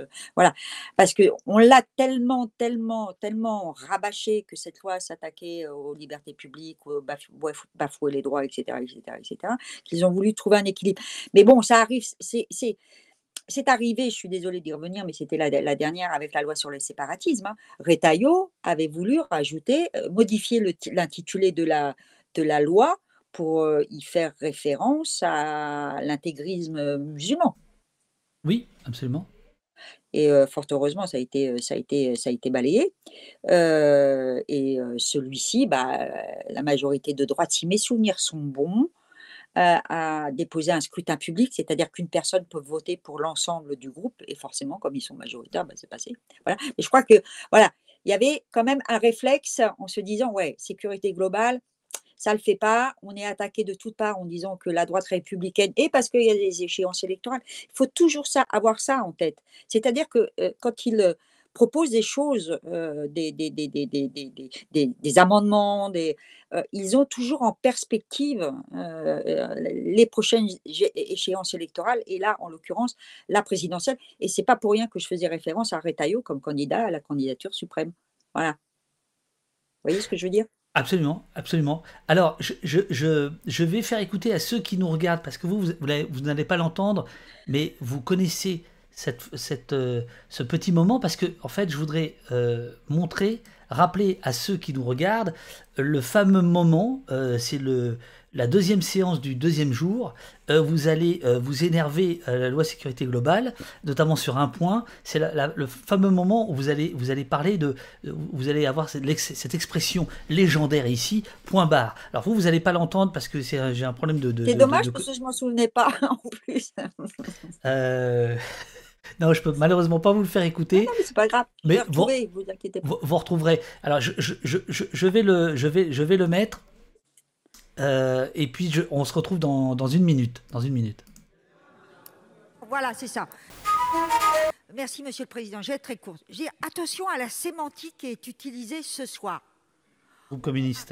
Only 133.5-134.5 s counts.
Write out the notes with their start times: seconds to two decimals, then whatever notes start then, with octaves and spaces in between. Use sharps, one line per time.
133.65 D#6
133.78 B5
133.92 E4
134.09 A#5
134.20 D#6
134.32 D#5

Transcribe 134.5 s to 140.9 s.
Merci, Monsieur le Président. Je vais être très court. Attention à la sémantique qui est utilisée ce soir. Groupe communiste.